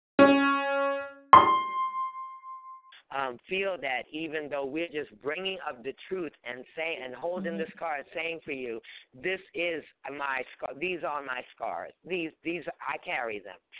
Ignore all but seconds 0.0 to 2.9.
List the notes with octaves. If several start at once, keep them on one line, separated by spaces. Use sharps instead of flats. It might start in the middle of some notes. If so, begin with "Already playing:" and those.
C#4
C6